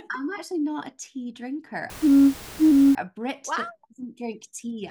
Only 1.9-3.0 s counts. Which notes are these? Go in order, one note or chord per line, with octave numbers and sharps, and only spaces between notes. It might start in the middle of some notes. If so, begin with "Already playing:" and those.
D#4
C#4
D#4
C#4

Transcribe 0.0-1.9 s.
I'm actually not a tea drinker.